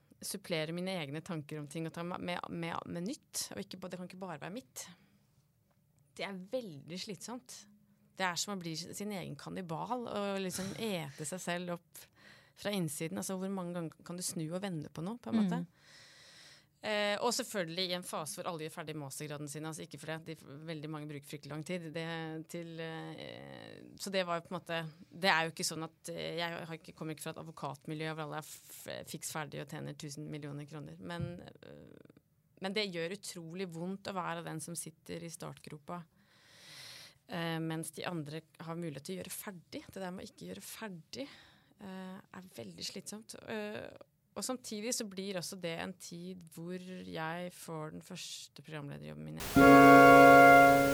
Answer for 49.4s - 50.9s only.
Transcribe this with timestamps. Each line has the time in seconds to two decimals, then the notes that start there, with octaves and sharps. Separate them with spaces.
49.56 C#3 C#4 A4 B4 C#5 F5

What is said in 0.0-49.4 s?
supplere mine egne tanker om ting og ta med, med, med nytt, og ikke, det kan ikke bare være mitt, det er veldig slitsomt. Det er som å bli sin egen kannibal og liksom ete seg selv opp fra innsiden. Altså Hvor mange ganger kan du snu og vende på noe? på en måte? Mm. Eh, og selvfølgelig i en fase hvor alle gjør ferdig mastergraden sin. Altså ikke fordi veldig mange bruker fryktelig lang tid. Det, til, eh, så det var jo på en måte Det er jo ikke sånn at eh, Jeg har ikke, kommer ikke fra et advokatmiljø hvor alle er fiks ferdig og tjener 1000 millioner kroner. Men, eh, men, det gjør utrolig vondt å være den som sitter i startgropa. Eh, mens de andre har mulighet til å gjøre ferdig. Det der med å ikke gjøre ferdig eh, er veldig slitsomt. Og samtidig så blir også det en tid hvor jeg får den første programlederjobben min